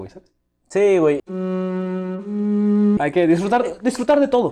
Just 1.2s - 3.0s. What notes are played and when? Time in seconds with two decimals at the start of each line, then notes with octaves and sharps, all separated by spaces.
1.31 F#3
2.24 G#3